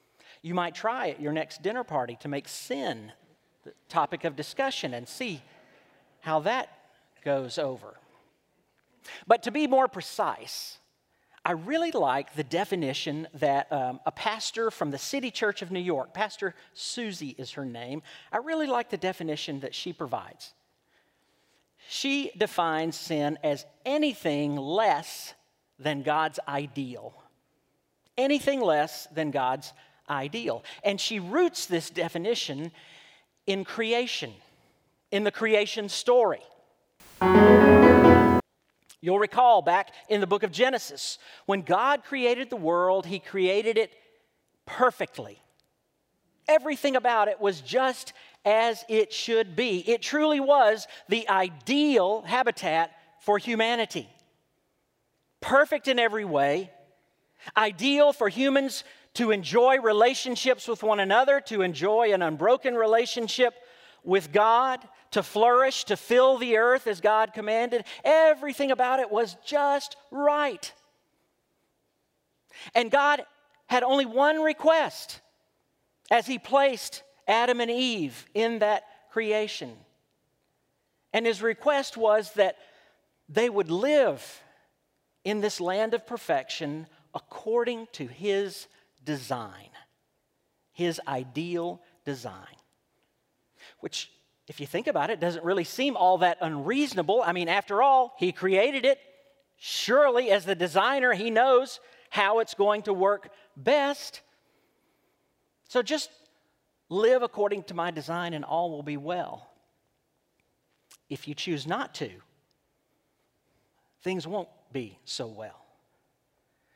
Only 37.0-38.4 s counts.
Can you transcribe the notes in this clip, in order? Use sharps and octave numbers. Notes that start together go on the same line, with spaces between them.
F#3
F#3 G#3
B3
G#3 C#4
E2
B3 E4
B2
B3 E4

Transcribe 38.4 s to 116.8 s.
You'll recall back in the book of Genesis, when God created the world, He created it perfectly. Everything about it was just as it should be. It truly was the ideal habitat for humanity. Perfect in every way, ideal for humans to enjoy relationships with one another, to enjoy an unbroken relationship with God, to flourish, to fill the earth as God commanded. Everything about it was just right. And God had only one request as He placed Adam and Eve in that creation. And His request was that they would live in this land of perfection according to His design, His ideal design which, if you think about it, doesn't really seem all that unreasonable. I mean, after all, He created it. Surely, as the designer, He knows how it's going to work best. So just live according to my design and all will be well. If you choose not to, things won't be so well.